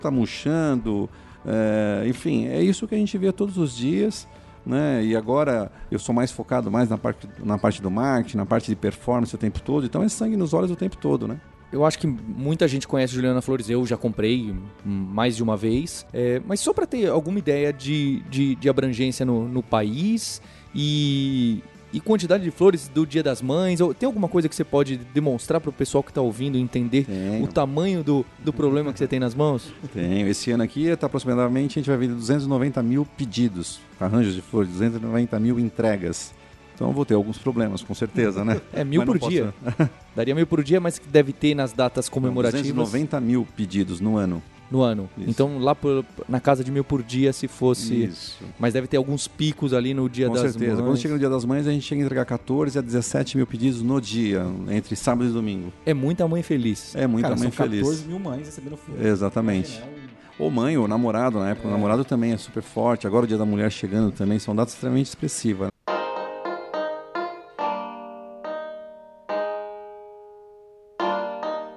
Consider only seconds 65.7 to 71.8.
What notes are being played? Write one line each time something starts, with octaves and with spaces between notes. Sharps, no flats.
D#3 G#3 C4 D#4 F4
D#4
F4
D#4
F4
G3 A#3 D4
D#4
G#3 D#4
G3 A#3 D4 F4
D#4